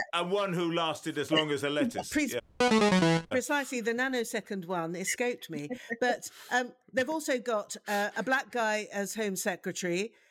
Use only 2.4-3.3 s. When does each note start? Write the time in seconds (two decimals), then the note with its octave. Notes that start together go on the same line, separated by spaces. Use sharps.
2.60 B3
2.71 A3
2.81 G#3
2.92 F#3
3.02 E3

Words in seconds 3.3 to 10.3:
Precisely. The nanosecond one escaped me. but um, they've also got uh, a black guy as Home Secretary.